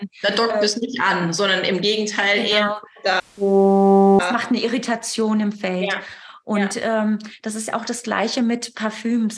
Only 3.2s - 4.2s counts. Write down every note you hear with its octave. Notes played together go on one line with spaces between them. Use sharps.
G3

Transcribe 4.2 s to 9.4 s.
Das macht eine Irritation im Feld. Und ja. ähm, das ist auch das Gleiche mit Parfüms.